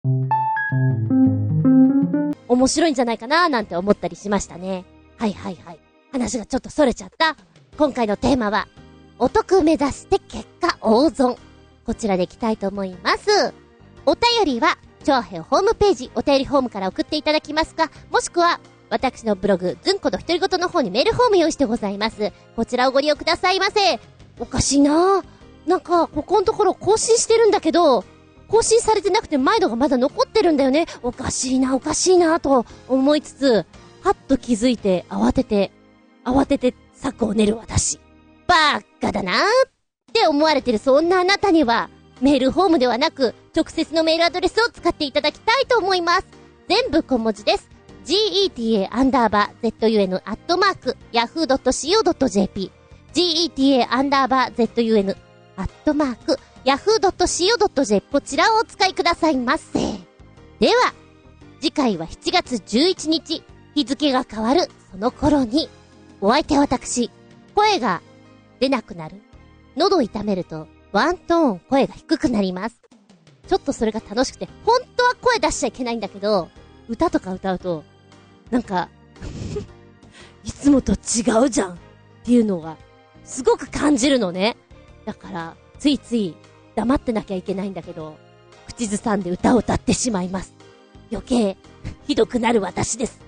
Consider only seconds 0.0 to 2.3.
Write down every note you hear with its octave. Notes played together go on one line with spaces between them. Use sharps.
C3
A5
G#6
C3
A2
C4
G#2
D#3
C4
C#4
F3
D4